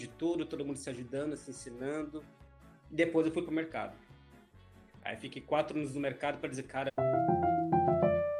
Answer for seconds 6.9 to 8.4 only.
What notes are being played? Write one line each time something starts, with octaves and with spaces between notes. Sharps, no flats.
C3 E5
E3 F5
F2 G5
E3 F5
E3
F2 G5
F2 E5
F2 D5